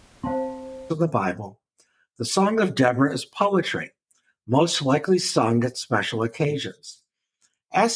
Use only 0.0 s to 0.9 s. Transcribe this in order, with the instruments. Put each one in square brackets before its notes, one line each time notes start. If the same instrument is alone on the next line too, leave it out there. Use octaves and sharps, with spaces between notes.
[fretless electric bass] C4 [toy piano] C5 F5 A5 C6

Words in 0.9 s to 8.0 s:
of the Bible, the Song of Deborah is poetry, most likely sung at special occasions. As